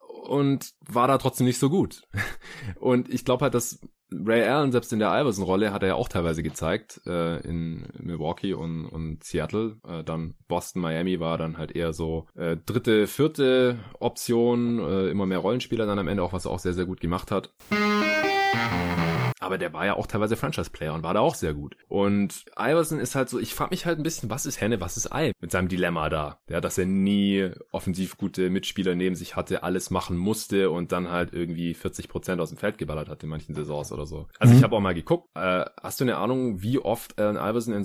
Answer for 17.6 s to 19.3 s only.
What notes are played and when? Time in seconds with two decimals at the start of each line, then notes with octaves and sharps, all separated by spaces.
17.72 G#3
18.02 D#4
18.23 G4
18.54 A#2
18.71 F2
18.97 E2
19.17 B1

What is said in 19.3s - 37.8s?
Aber der war ja auch teilweise Franchise-Player und war da auch sehr gut. Und Iverson ist halt so, ich frage mich halt ein bisschen, was ist Henne, was ist Ei mit seinem Dilemma da. Ja, dass er nie offensiv gute Mitspieler neben sich hatte, alles machen musste und dann halt irgendwie 40 Prozent aus dem Feld geballert hat in manchen Saisons oder so. Also mhm. ich habe auch mal geguckt, äh, Hast du eine Ahnung, wie oft Allen Iverson in